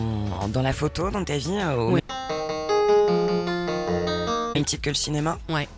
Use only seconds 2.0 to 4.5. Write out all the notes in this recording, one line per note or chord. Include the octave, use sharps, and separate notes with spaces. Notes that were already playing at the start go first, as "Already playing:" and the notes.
C4
D#3
D#3
G#4
G#3
F3
F3
F4
D#3
F2
D#4
A#3